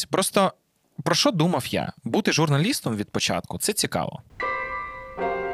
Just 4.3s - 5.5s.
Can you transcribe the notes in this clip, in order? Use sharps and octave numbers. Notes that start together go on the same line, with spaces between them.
C5 B5 D6 B6
F#3 G4 A#4 C5 F5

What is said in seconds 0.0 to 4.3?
просто про що думав я? Бути журналістом від початку це цікаво.